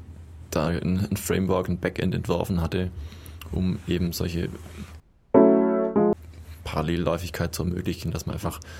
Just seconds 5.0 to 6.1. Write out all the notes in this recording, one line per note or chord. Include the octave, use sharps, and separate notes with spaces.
F#3 A3 C#4 E4
F3 G#3